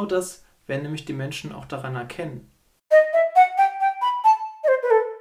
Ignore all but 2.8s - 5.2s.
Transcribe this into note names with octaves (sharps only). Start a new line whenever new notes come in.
D#5
E5
F#5
G5
G5
B5
A5
D#5
C5
B4
A4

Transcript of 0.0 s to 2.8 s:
das werden nämlich die Menschen auch daran erkennen.